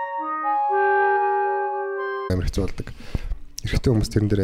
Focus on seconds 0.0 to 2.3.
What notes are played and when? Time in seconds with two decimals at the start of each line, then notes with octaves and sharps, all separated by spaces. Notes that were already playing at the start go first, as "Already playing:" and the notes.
Already playing: C#5 A#5
0.18 D#4
0.43 C#5 G#5
0.69 G4
0.94 A#4
1.19 G4
1.44 C#5
1.70 G4
1.95 C5 C6